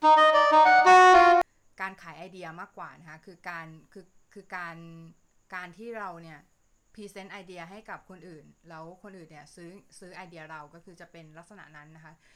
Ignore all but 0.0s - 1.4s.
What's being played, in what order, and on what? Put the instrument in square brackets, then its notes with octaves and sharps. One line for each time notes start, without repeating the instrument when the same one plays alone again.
[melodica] D#4
D#5
D5
D#4
F#5
F#4
F4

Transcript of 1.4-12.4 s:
การขายไอเดียมากกว่านะคะคือการคือคือการการที่เราเนี่ยพรีเซนต์ไอเดียให้กับคนอื่น แล้วคนอื่นเนี่ยซื้อซื้อไอเดียเราก็คือจะเป็นลักษณะนั้นนะคะ